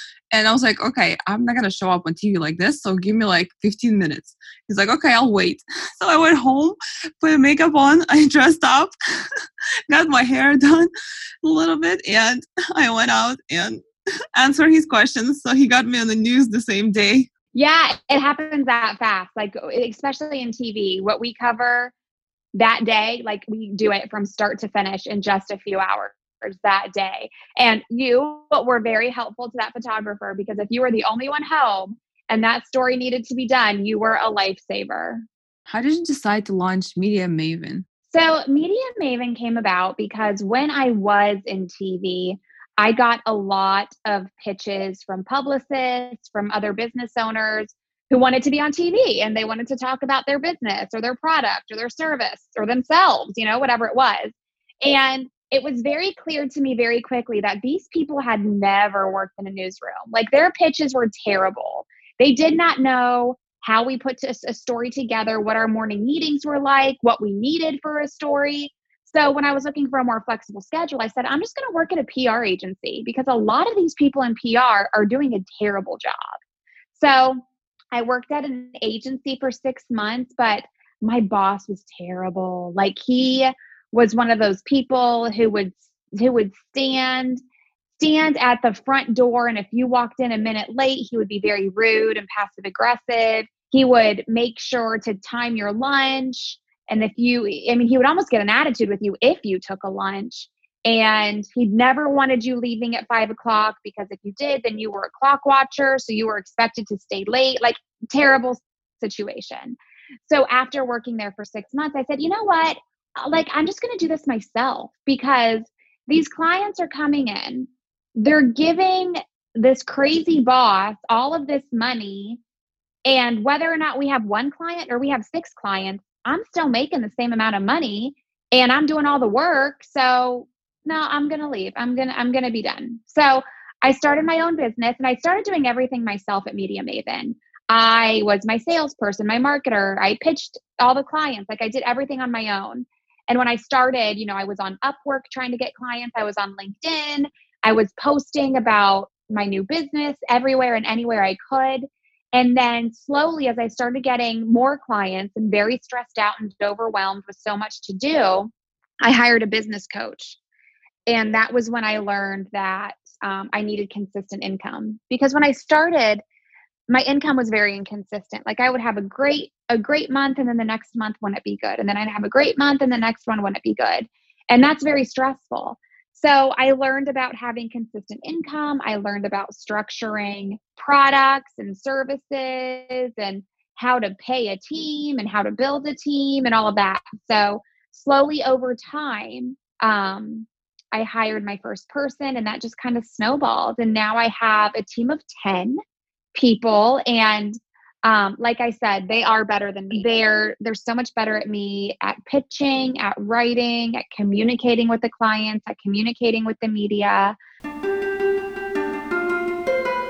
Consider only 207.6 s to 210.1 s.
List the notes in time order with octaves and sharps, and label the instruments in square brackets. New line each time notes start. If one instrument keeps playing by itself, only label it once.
[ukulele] D4
G4
G4
G4
G4
G4
D4
D4
F4
F4
F4
C5
B4